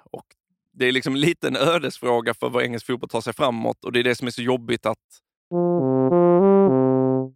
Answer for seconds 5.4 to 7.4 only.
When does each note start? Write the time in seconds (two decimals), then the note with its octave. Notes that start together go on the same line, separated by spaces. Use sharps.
5.53 F3
5.80 C3
6.11 F3
6.40 G3
6.69 C3